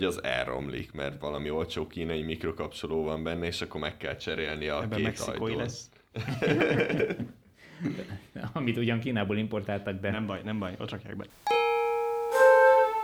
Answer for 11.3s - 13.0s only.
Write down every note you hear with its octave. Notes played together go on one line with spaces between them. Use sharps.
A#4 G#5
A4 C5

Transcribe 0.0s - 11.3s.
az elromlik, mert valami olcsó kínai mikrokapcsoló van benne, és akkor meg kell cserélni a Ebben két ajtót. lesz. amit ugyan Kínából importáltak, de... Nem baj, nem baj, ott rakják be.